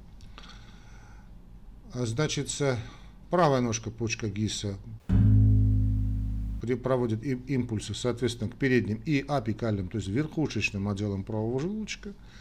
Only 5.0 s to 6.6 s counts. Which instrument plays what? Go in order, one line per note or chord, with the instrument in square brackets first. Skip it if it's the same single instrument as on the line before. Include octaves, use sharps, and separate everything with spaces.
[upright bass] G#1 F3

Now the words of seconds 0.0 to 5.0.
А, значит, правая ножка пучка гиса